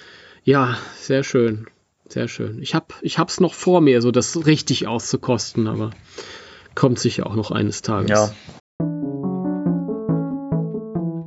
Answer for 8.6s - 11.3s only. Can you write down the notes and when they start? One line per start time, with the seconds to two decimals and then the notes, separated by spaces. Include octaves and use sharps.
8.80 E3 D4
9.02 C#3
9.23 F#3
9.44 D4
9.66 F3 C#4
9.88 A3
10.09 E3 C#4
10.31 C#4
10.51 E3 A3
10.74 A3
10.95 E3 F3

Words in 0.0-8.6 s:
ja, sehr schön. Sehr schön. Ich hab, ich hab's noch vor mir, so das richtig auszukosten, aber kommt sicher auch noch eines Tages. Ja.